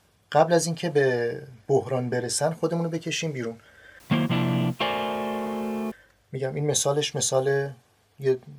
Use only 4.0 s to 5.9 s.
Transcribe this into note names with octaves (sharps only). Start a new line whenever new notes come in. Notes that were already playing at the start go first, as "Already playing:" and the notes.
D#3 F#3 A#3 E4 C5
C3 F3 A#3 D4 E4
A3 F#4 A#4 C5 D5 G#5